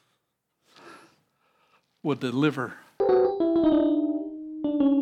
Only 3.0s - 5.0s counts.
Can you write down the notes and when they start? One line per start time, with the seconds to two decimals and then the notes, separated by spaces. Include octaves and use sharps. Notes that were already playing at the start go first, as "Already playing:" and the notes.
Already playing: G4 A4 B4 C5
3.09 F#4
3.25 G4
3.40 E4
3.56 E4
3.64 D#4
3.72 D4
3.80 D#4
4.64 D4
4.80 C#4